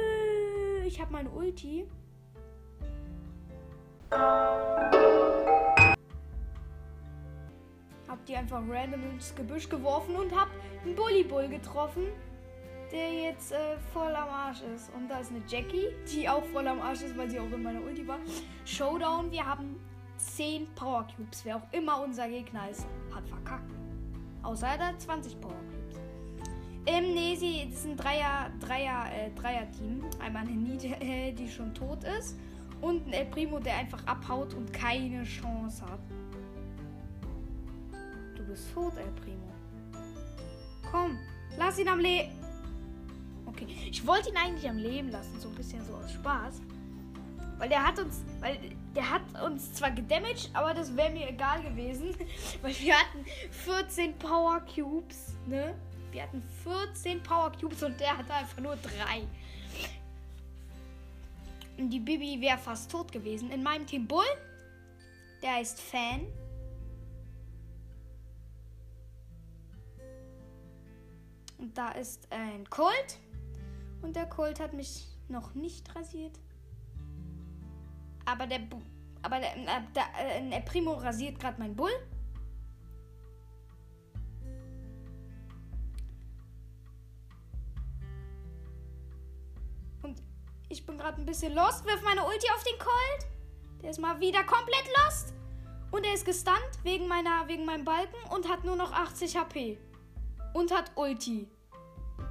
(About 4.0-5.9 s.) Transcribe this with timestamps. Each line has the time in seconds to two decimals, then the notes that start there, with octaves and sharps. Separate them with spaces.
4.12 A3 C4 C#5 E6
4.77 C#4 D4
4.92 D#4 A4 C#5
5.47 A#4 G5
5.77 C#6 D#7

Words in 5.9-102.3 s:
Hab die einfach random ins Gebüsch geworfen und hab einen Bullybull getroffen, der jetzt äh, voll am Arsch ist. Und da ist eine Jackie, die auch voll am Arsch ist, weil sie auch in meiner Ulti war. Showdown, wir haben 10 Power Cubes. Wer auch immer unser Gegner ist, hat verkackt. Außer er hat 20 Power Cubes. Ähm, nee, sie das ist ein Dreier, Dreier, äh, Dreier-Team. Einmal eine Nita, äh, die schon tot ist. Und ein El Primo, der einfach abhaut und keine Chance hat. Du bist tot, El Primo. Komm, lass ihn am Leben. Okay, ich wollte ihn eigentlich am Leben lassen, so ein bisschen so aus Spaß. Weil der hat uns, weil der hat uns zwar gedamaged, aber das wäre mir egal gewesen. Weil wir hatten 14 Power Cubes, ne? Wir hatten 14 Power Cubes und der hatte einfach nur drei. Und die Bibi wäre fast tot gewesen. In meinem Team Bull, der heißt Fan. Und da ist ein Colt. Und der Colt hat mich noch nicht rasiert. Aber der, aber der, äh, der, äh, der Primo rasiert gerade mein Bull. Gerade ein bisschen lost. Wirf meine Ulti auf den Colt. Der ist mal wieder komplett lost. Und er ist gestunt wegen, meiner, wegen meinem Balken und hat nur noch 80 HP. Und hat Ulti.